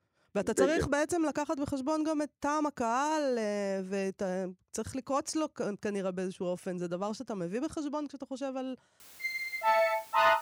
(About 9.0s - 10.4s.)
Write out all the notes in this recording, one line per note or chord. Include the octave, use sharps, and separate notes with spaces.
C7
E5 A5 C#7
E5 A5 A#5 C6 D#6 F#6